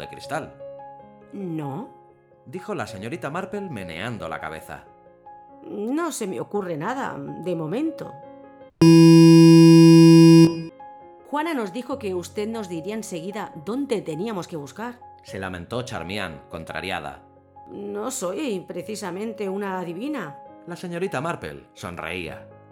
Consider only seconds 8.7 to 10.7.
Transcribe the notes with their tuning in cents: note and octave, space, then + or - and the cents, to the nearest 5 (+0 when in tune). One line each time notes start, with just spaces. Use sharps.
E3 +0 E4 +0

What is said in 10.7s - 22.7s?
Juana nos dijo que usted nos diría enseguida dónde teníamos que buscar. Se lamentó Charmian, contrariada. No soy precisamente una adivina. La señorita Marple sonreía.